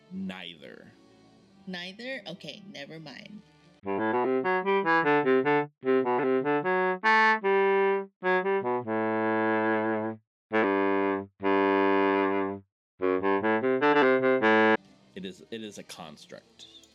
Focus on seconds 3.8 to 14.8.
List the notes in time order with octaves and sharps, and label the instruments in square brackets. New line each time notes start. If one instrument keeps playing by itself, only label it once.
[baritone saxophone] G2
A2
B2
C3
F#3
G3
E3
D3
C3
D3
C3
B2
D3
C3
D3
F#3
A3
G3
F#3
G3
B2
A2
A2
G2
G2
F#2
G2
A2
C3
D3
D3
C3
C3
A2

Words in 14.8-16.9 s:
It is. It is a construct.